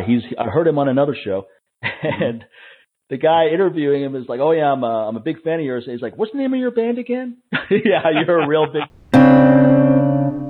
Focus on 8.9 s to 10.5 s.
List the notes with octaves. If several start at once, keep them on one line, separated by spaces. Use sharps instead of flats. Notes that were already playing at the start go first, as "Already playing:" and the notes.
C#3 C4 D4